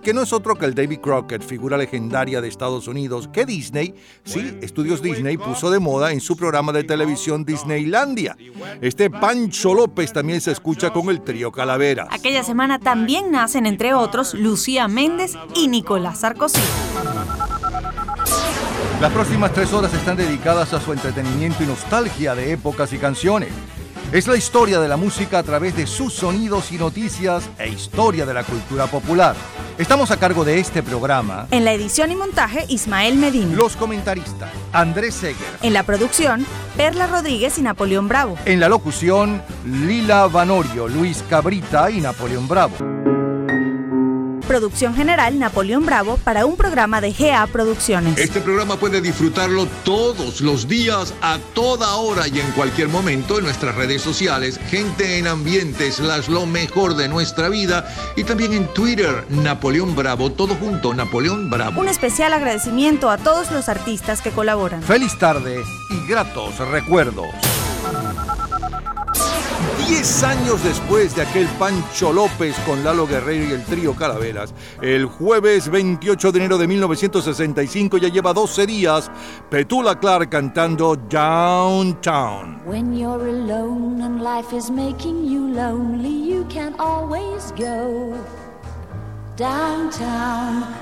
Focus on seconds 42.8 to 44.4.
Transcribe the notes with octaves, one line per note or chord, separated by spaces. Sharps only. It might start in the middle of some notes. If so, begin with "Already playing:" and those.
Already playing: A2 C#3
C#3
C3 A#6
C3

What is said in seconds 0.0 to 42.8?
que no es otro que el David Crockett, figura legendaria de Estados Unidos, que Disney, sí, Estudios Disney puso de moda en su programa de televisión Disneylandia. Este Pancho López también se escucha con el trío Calavera. Aquella semana también nacen, entre otros, Lucía Méndez y Nicolás Sarkozy. Las próximas tres horas están dedicadas a su entretenimiento y nostalgia de épocas y canciones. Es la historia de la música a través de sus sonidos y noticias e historia de la cultura popular. Estamos a cargo de este programa. En la edición y montaje, Ismael Medina. Los comentaristas, Andrés Seger. En la producción, Perla Rodríguez y Napoleón Bravo. En la locución, Lila Vanorio, Luis Cabrita y Napoleón Bravo.